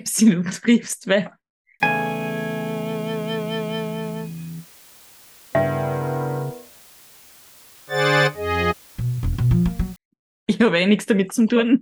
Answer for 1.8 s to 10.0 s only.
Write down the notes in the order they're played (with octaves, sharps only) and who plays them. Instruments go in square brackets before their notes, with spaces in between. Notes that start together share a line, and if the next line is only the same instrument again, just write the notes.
[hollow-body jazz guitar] E2 C#3 [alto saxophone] A3 [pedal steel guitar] G#5
[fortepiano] G2 [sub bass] C#3 [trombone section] B3 E4 A#4 [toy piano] E5
[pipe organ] D3 G#4 C5 D5 F#5 A6
F2 G#4 D#5
[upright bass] B2
E1 D4
B2
F3
A#3
F#3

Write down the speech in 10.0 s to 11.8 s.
ich habe eh nichts damit zu tun.